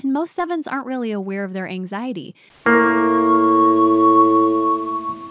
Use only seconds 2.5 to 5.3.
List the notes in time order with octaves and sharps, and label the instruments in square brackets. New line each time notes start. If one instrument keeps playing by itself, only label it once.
[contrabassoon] A2 [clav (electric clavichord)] A#3 [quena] C#6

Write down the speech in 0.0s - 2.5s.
And most sevens aren't really aware of their anxiety.